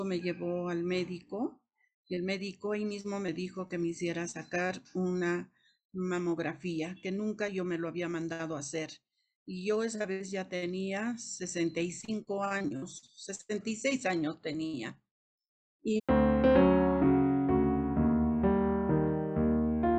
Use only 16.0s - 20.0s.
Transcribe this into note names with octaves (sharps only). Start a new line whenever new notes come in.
D2 C4
C4
F#3 C#4
C#3 F#4
D2 F#4
D#2
G3
D#3
D#2
F4